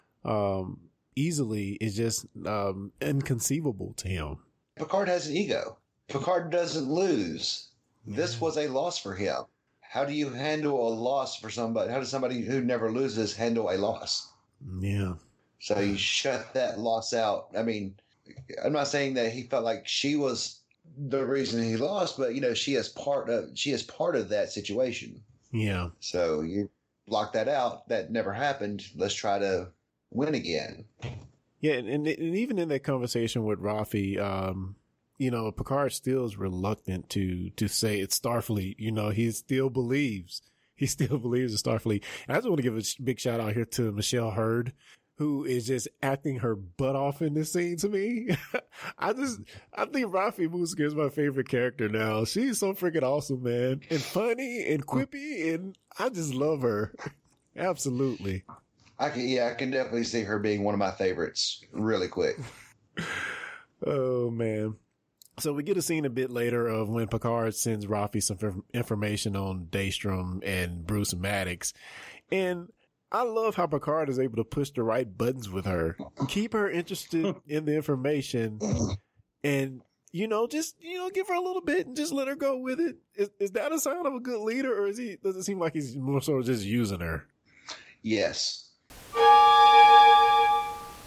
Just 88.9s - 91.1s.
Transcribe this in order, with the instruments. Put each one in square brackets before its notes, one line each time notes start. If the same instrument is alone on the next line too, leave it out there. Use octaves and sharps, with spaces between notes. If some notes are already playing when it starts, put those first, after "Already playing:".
[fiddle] A#4 G#5 [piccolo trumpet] D6